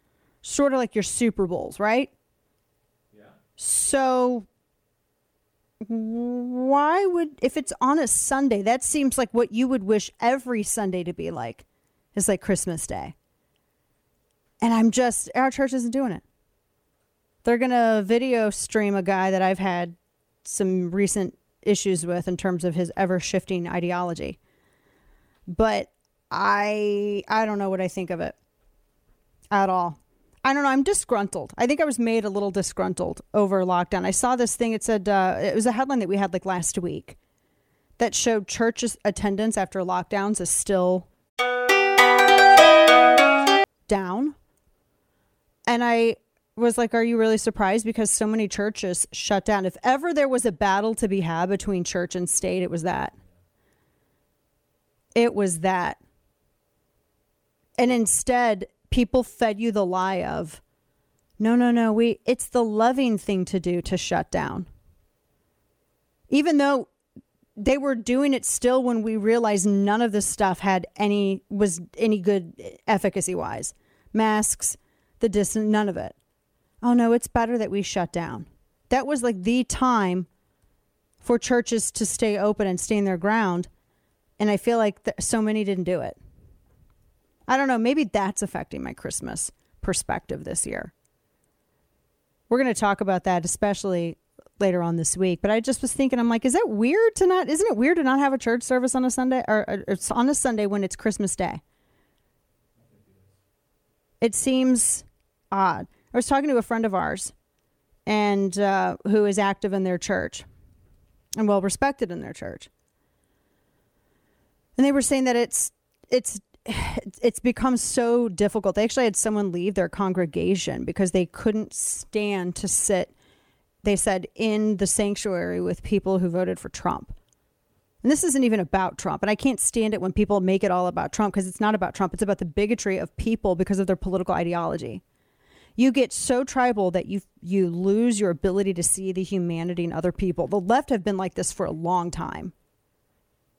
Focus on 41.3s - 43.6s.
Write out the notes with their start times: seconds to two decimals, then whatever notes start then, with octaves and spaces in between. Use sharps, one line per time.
41.39 B3
41.69 G4
41.98 B3 B5
42.19 G5
42.28 G4
42.38 G5
42.57 E4 D#5
42.88 B3
43.18 C#4
43.47 G4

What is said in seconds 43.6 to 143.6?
down. And I was like, Are you really surprised? Because so many churches shut down. If ever there was a battle to be had between church and state, it was that. It was that. And instead, people fed you the lie of, no, no, no, we it's the loving thing to do to shut down. Even though they were doing it still when we realized none of this stuff had any was any good efficacy wise. Masks, the distance, none of it. Oh no, it's better that we shut down. That was like the time for churches to stay open and stand their ground, and I feel like th- so many didn't do it. I don't know, maybe that's affecting my Christmas perspective this year. We're going to talk about that, especially later on this week. But I just was thinking, I'm like, is that weird to not? Isn't it weird to not have a church service on a Sunday or, or it's on a Sunday when it's Christmas Day? It seems odd. I was talking to a friend of ours, and uh, who is active in their church and well respected in their church, and they were saying that it's it's it's become so difficult. They actually had someone leave their congregation because they couldn't stand to sit, they said, in the sanctuary with people who voted for Trump. And this isn't even about Trump. And I can't stand it when people make it all about Trump because it's not about Trump. It's about the bigotry of people because of their political ideology. You get so tribal that you you lose your ability to see the humanity in other people. The left have been like this for a long time.